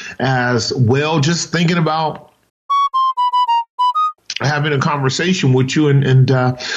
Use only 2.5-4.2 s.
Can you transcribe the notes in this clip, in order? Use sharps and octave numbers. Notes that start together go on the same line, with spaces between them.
C#6
C6
B5
B5
A#5
B5
D#6